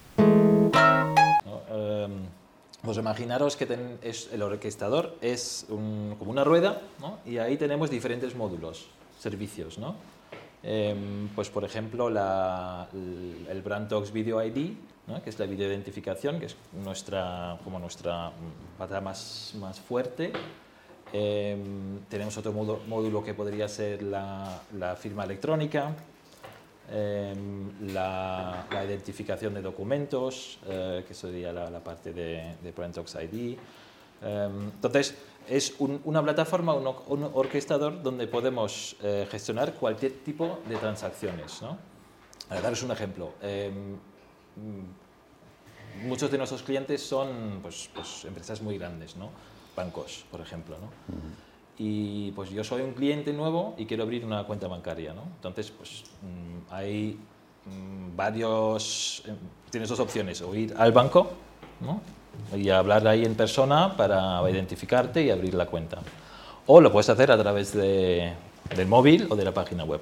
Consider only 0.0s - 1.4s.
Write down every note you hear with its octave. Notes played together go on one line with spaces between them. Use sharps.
E3 G#3 A3
D#3 C4 C#5 E5 A#5 F6
G#5